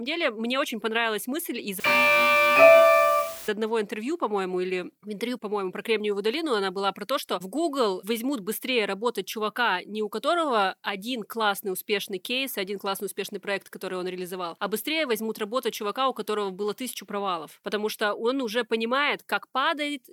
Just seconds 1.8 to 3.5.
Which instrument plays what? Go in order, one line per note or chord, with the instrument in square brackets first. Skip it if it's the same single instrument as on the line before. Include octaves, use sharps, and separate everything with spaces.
[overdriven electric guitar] D5 A#5
[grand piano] E5 D#7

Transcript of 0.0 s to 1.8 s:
деле, мне очень понравилась мысль, мысль из